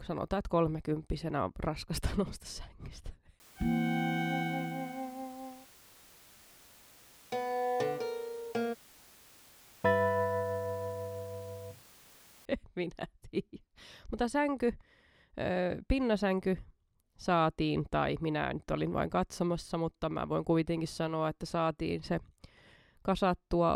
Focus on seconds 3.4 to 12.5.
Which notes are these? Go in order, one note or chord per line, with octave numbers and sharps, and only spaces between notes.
E3 A#3 C4 F#5 G5
B3
D3
A#4
A#3
G2 B4 E5 B5 A6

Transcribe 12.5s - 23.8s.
Minä tiedä. Mutta sänky, pinnasänky saatiin, tai minä nyt olin vain katsomassa, mutta mä voin kuitenkin sanoa, että saatiin se kasattua